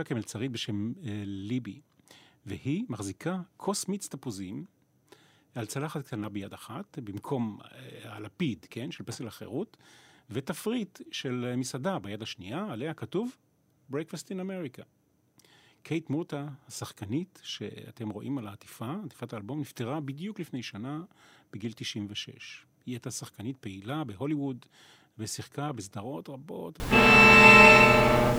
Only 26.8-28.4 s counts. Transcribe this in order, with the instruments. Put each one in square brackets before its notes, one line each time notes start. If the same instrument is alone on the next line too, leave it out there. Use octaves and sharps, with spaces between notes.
[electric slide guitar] B2 A#3 [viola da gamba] G#3 A4 [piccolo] E7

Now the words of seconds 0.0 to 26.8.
כמלצרית בשם אה, ליבי. והיא מחזיקה כוס מיץ תפוזים על צלחת קטנה ביד אחת, במקום אה, הלפיד, כן, של פסל החירות, ותפריט של אה, מסעדה ביד השנייה, עליה כתוב Breakfast in America. קייט מורטה, השחקנית שאתם רואים על העטיפה, עטיפת האלבום, נפטרה בדיוק לפני שנה, בגיל 96. היא הייתה שחקנית פעילה בהוליווד, ושיחקה בסדרות רבות